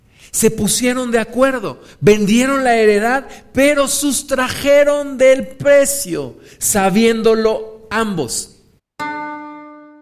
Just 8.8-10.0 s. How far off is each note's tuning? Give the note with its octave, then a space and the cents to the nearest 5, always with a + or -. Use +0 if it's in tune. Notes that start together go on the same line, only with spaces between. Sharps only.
D4 +30